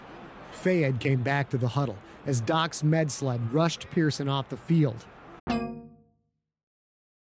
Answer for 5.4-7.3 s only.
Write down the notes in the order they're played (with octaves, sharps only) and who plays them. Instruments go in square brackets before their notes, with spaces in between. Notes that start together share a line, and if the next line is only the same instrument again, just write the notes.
[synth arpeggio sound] G#1 D2 A#3 D#7